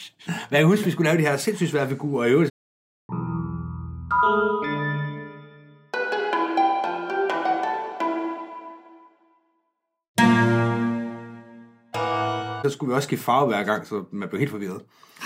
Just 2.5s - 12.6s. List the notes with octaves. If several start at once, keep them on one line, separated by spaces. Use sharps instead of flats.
B1 E2
B5 D#6 F6
G#3 A3
D3 A6
B4
G#4
E4
G5
F3
G4
E3
F#5
A4
E4
A#2 A#3
A2 E3 A#3 F#5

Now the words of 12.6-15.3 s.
så skulle vi også skifte farve hver gang, så man blev helt forvirret.